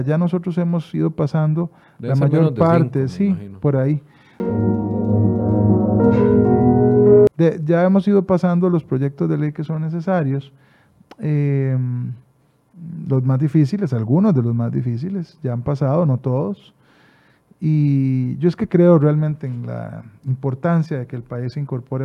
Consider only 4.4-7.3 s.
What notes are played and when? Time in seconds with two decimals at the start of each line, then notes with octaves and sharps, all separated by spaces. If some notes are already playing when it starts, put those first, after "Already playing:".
Already playing: F#3 A#3 A#4
4.48 G#2
4.64 F#3
4.79 A#3
4.94 G#2
5.09 G#2
5.24 F#3
5.39 G#2
5.54 G#2
5.69 F#3
5.85 G#2
6.00 B2 A#4
6.15 G#3 B4
6.30 B2 F#4
6.45 B2 F#4
6.61 B2
6.76 G#3
6.91 G#3
7.06 G#3